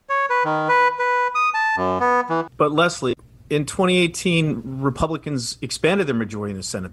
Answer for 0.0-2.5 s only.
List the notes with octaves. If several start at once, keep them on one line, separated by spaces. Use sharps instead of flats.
C#5
B4
D#3
B4
B4
D#6
A5
F#2
B3
E3